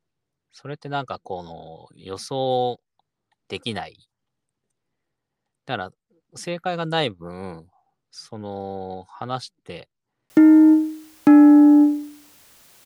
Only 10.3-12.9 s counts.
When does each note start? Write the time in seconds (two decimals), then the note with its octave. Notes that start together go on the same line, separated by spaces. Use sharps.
10.37 D#4
11.27 D4